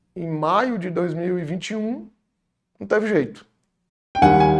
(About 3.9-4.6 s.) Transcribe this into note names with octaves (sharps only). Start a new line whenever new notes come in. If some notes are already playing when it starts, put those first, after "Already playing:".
G5
D#2 D#3 G3 F#5 G#5
G#5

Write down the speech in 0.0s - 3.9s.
Em maio de 2021, não teve jeito.